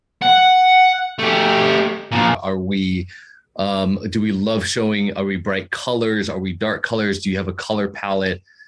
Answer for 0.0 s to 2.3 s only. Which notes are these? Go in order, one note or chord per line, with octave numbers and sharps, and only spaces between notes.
F#5
A3 G4
A#2 F3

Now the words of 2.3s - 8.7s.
Are we um, do we love showing? Are we bright colors? Are we dark colors? Do you have a color palette?